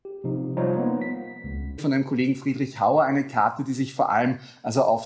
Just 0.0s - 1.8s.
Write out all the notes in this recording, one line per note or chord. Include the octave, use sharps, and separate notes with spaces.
G4
C3 F3 D#4
F3 G3 D#4 F4 C5 C#5
A#3 B3
B6
C#2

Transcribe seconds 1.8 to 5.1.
von dem Kollegen Friedrich Hauer eine Karte, die sich vor allem also auf